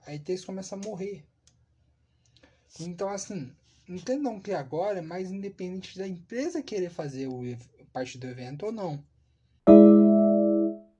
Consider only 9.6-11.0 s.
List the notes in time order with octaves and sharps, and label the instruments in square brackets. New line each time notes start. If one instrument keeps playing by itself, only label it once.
[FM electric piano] G#3 E4 D5 E5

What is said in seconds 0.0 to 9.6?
A E3 começa a morrer. Então, assim, Nintendo não cria agora, mas independente da empresa querer fazer o parte do evento ou não.